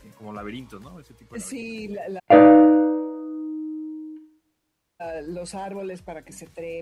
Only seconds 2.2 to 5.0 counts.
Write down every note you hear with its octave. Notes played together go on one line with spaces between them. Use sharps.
D#4 B4 D5 F5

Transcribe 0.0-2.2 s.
como laberintos, ¿no? Ese tipo de Sí,